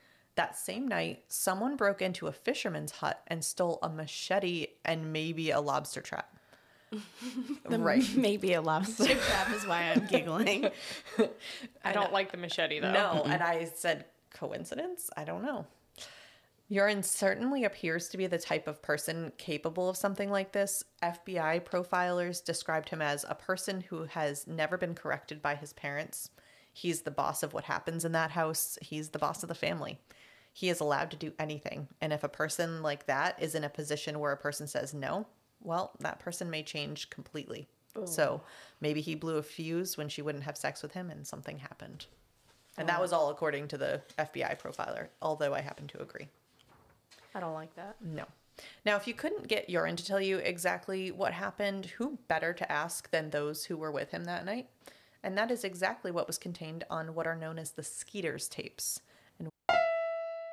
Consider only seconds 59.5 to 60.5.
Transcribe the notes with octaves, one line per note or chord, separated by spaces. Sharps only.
F5
E5